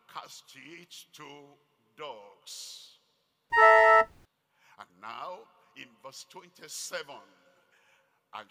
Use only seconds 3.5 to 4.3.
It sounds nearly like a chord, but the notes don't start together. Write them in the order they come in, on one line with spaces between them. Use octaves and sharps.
A#5 A4 E5